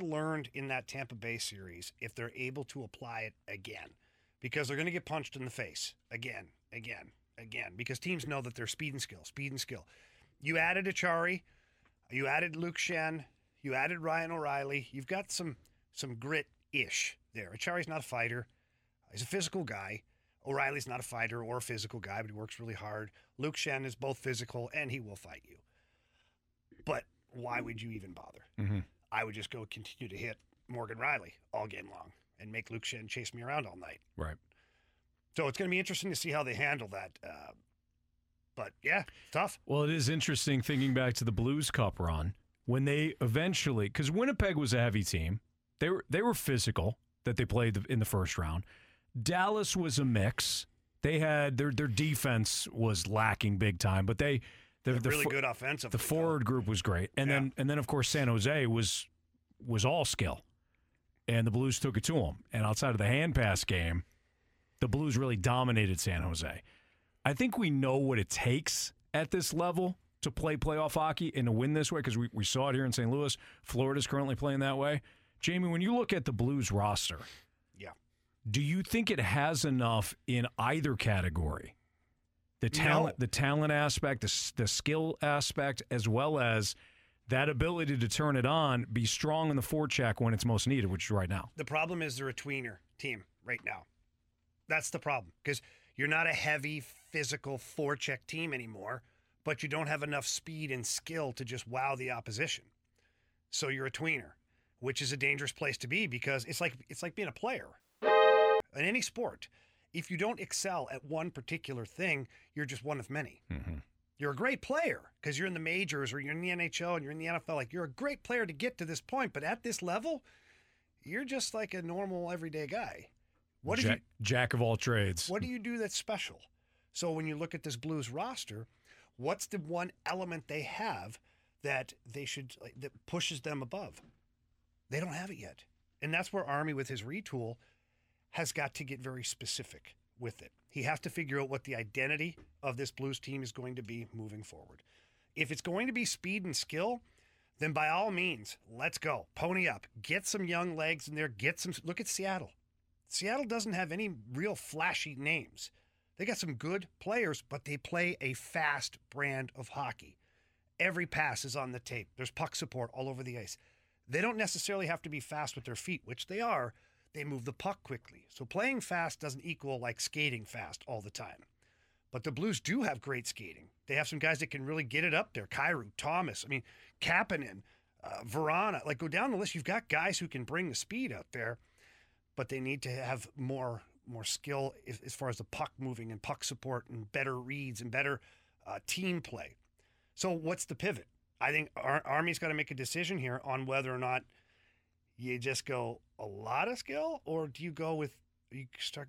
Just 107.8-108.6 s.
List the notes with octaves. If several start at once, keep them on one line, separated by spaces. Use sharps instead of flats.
A4 C5 D#5 G#5